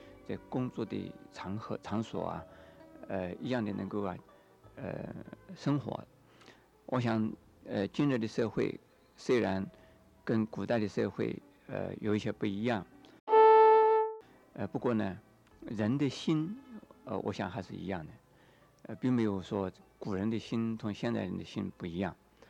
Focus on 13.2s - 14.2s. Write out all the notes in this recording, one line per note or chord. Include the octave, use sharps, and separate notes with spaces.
A4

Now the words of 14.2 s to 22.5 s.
呃，不过呢，人的心，呃，我想还是一样的，呃，并没有说古人的心同现代人的心不一样。